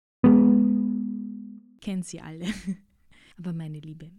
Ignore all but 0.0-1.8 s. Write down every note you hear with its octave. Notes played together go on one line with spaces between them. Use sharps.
G#3 B3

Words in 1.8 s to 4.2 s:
kenne sie alle. Aber meine Liebe,